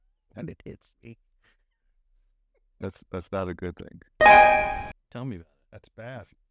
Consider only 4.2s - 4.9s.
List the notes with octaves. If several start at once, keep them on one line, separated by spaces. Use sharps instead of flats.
D#5 G5 G#5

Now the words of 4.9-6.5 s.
Tell me about it. That's bad.